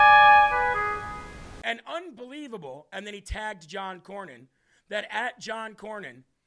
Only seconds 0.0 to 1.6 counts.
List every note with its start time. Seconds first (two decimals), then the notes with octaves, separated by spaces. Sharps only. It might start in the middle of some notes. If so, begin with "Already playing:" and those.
Already playing: D5 G#5
0.52 B4
0.74 G#4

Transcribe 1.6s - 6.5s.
And unbelievable, and then he tagged John Cornyn, that at John Cornyn